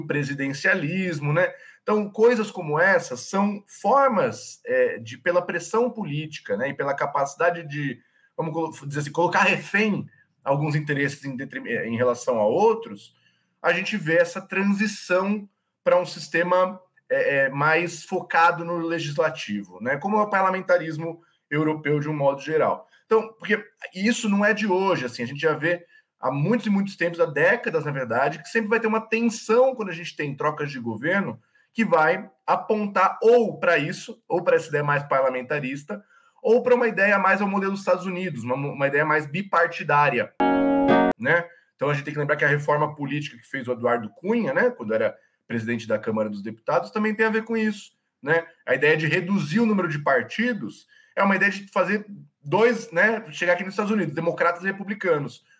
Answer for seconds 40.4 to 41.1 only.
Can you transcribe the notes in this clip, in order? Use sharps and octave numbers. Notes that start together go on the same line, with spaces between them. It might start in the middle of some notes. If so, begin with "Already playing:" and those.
Already playing: F#3 A#3 C#4 D#4 F#4
F#3 A#3 D#4 F#4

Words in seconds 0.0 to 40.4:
presidencialismo, né? Então, coisas como essas são formas é, de, pela pressão política, né, e pela capacidade de, vamos dizer assim, colocar refém alguns interesses em, em relação a outros, a gente vê essa transição para um sistema é, é, mais focado no legislativo, né? Como é o parlamentarismo europeu de um modo geral. Então, porque isso não é de hoje, assim, a gente já vê há muitos e muitos tempos, há décadas, na verdade, que sempre vai ter uma tensão quando a gente tem trocas de governo que vai apontar ou para isso, ou para essa ideia mais parlamentarista, ou para uma ideia mais ao modelo dos Estados Unidos, uma, uma ideia mais bipartidária,